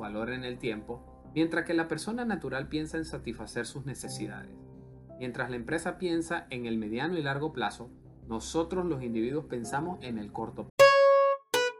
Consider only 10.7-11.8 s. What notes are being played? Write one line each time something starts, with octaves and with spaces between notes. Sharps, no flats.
C#5
B4